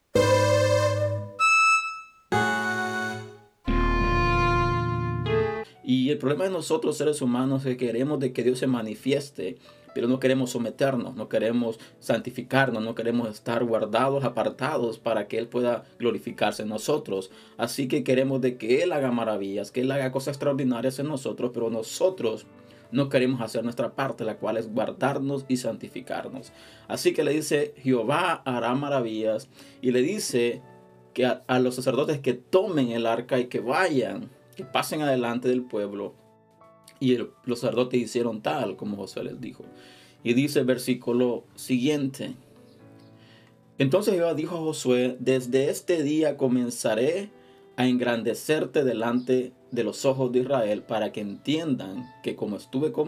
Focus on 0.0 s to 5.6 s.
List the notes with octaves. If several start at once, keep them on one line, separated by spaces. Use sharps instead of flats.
G#2 B4 C5 D5
E6
A2 F#4 G#4 F#5
D#1 G#3 A#3 C4 F4
E2 A#2 D3
A3 G#4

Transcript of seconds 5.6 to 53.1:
Y el problema de nosotros seres humanos es que queremos de que Dios se manifieste, pero no queremos someternos, no queremos santificarnos, no queremos estar guardados, apartados para que Él pueda glorificarse en nosotros. Así que queremos de que Él haga maravillas, que Él haga cosas extraordinarias en nosotros, pero nosotros no queremos hacer nuestra parte, la cual es guardarnos y santificarnos. Así que le dice, Jehová hará maravillas y le dice que a, los sacerdotes que tomen el arca y que vayan, que pasen adelante del pueblo. Y los sacerdotes hicieron tal como José les dijo. Y dice el versículo siguiente. Entonces Jehová dijo a Josué, desde este día comenzaré a engrandecerte delante de los ojos de Israel para que entiendan que como estuve con